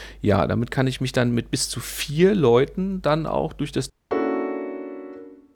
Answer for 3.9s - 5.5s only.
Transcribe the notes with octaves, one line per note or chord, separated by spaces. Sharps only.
A#3 C#4 D4 E4 F#4 A4